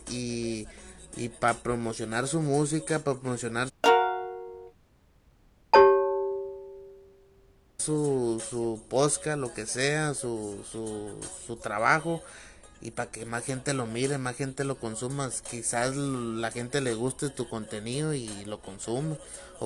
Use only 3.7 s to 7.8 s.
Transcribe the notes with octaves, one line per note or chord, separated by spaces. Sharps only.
F#4 A#4 F5
G4 C#5 A5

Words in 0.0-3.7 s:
y, y para promocionar su música, para promocionar